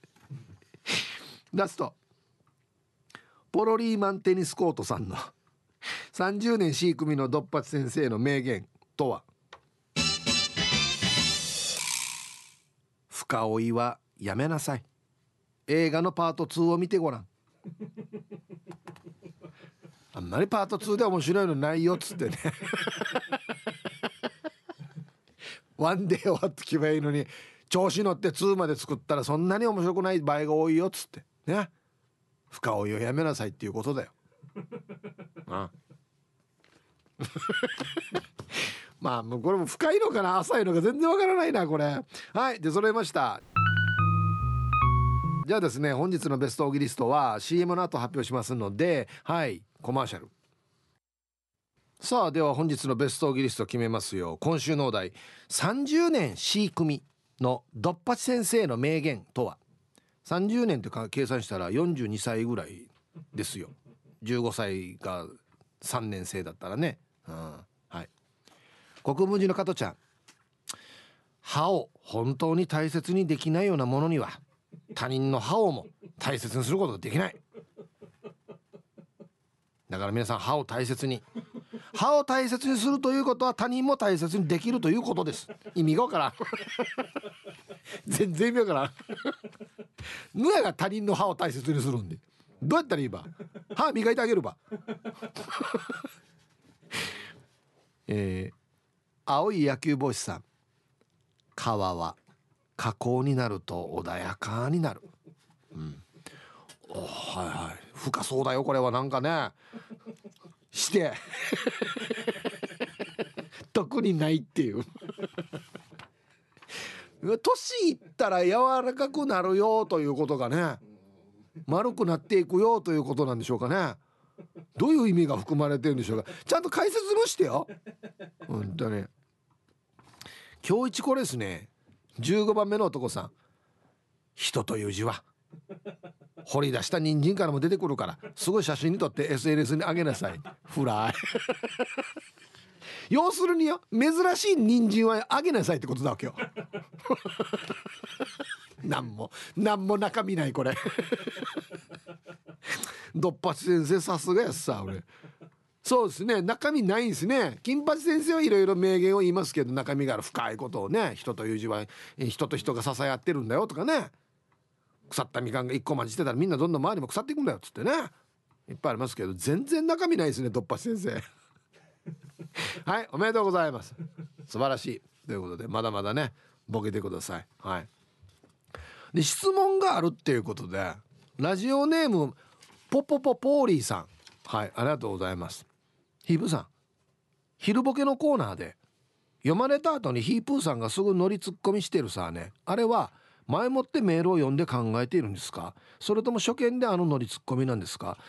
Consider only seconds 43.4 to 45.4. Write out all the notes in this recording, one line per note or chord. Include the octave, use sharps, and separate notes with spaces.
G#2 E3 E6
F#6
F#6
F#6
G#2 E3 D#6
C#2 B2
D#6
C#2 B2 C#6
C#3 E3